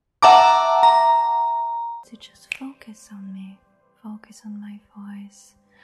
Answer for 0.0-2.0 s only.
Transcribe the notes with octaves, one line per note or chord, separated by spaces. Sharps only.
E5 F#5 A5 A#5 D6
A#5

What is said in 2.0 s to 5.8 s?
to just focus on me, focus on my voice.